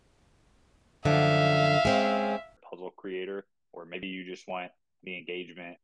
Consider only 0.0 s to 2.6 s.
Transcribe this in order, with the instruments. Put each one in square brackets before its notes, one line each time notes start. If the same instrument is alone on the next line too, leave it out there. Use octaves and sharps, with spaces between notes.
[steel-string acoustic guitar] F#2 D3 F3 [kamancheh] E5 F5
[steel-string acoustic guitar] G#3 C4 C#4